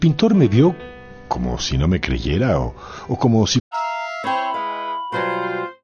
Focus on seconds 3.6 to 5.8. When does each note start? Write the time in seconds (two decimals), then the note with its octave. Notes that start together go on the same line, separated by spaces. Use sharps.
3.72 E5 F5 A#5
4.24 C4 E4 C5 C#5 G5 B5
4.54 G#3 B4 F5
5.12 B2 F#3 G3 F4 C5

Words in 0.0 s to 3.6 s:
pintor me vio como si no me creyera o, o como si